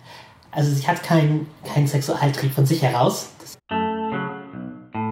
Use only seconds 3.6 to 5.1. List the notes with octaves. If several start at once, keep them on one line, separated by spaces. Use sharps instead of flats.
F#2 A3
C#3 F#3
B1
A2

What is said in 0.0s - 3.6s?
Also sie hat keinen keinen Sexualtrieb von sich heraus.